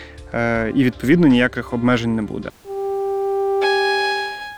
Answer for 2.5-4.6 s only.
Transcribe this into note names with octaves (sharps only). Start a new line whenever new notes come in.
G4
G#5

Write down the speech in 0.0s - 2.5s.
Е, І відповідно ніяких обмежень не буде.